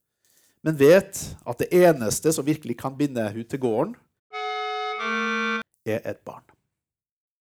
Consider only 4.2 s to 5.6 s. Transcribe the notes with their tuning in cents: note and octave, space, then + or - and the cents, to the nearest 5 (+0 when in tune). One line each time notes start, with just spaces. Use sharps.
G#4 +40 F#5 +0
A3 +0 A#4 -15 D6 +0